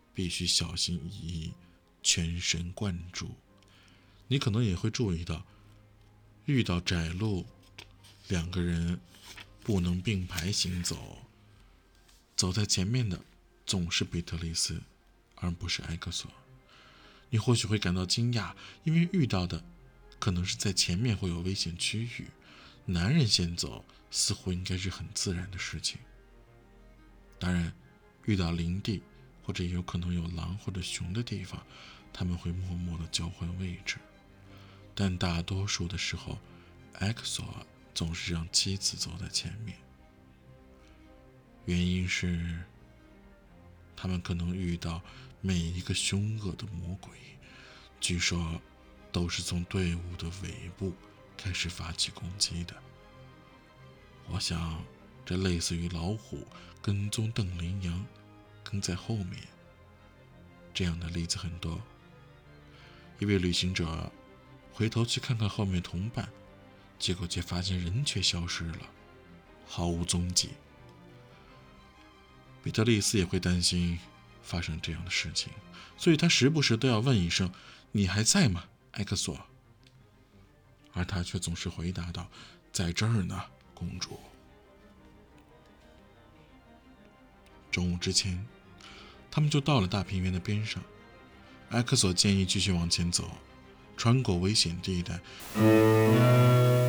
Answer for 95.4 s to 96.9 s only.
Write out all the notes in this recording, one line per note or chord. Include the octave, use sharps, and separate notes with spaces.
A2
B2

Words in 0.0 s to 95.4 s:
必须小心翼翼，全神贯注。你可能也会注意到，遇到窄路，两个人不能并排行走。走在前面的总是比特利斯，而不是埃克索。你或许会感到惊讶，因为遇到的可能是在前面会有危险区域，男人先走似乎应该是很自然的事情。当然，遇到林地或者有可能有狼或者熊的地方，他们会默默的交换位置。但大多数的时候，埃克索总是让妻子走在前面。原因是，他们可能遇到每一个凶恶的魔鬼，据说都是从队伍的尾部开始发起攻击的。我想，这类似于老虎跟踪邓羚羊，跟在后面。这样的例子很多。一位旅行者。回头去看看后面同伴，结果却发现人却消失了，毫无踪迹。比特利斯也会担心发生这样的事情，所以他时不时都要问一声：“你还在吗，埃克索？”而他却总是回答道：“在这儿呢，公主。”中午之前，他们就到了大平原的边上。埃克索建议继续往前走。穿过危险地带，